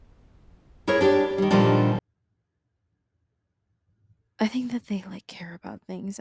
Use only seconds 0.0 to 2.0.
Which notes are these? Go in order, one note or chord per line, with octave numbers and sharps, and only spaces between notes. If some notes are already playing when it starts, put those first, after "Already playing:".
E4 G#4 A#4 C#5
D4 G4 C#5 D5
D#3 G3
A#2 D3 D#3 F3 G3 D4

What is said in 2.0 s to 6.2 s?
I think that they like care about things.